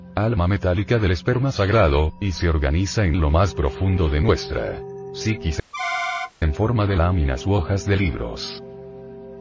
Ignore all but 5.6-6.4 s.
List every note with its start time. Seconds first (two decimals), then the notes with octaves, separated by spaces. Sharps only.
5.74 D6
5.77 C6
5.80 F#5
5.83 F5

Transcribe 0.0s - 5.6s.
alma metálica del esperma sagrado, y se organiza en lo más profundo de nuestra psiquis